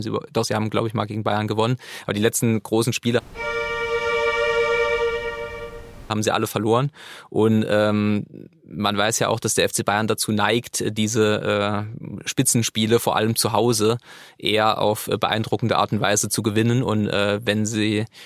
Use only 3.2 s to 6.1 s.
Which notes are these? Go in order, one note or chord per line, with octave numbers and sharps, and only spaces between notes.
A#4 D5